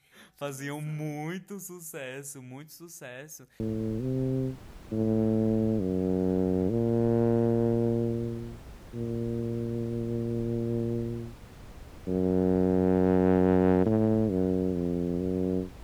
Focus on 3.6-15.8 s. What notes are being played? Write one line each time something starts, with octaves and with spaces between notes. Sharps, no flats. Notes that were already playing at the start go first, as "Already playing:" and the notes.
Already playing: A2
C3
A2
F#2
A#2
A#2
F#2
A2
F#2
F2
F#2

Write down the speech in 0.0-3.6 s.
faziam muito sucesso, muito sucesso.